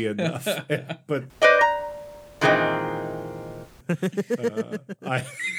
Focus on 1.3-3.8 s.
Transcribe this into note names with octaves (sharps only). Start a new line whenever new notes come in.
B4 C5 D5 D#5
A#5
A#2 D#3 E3 G#3 A3 C4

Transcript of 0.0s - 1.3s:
enough but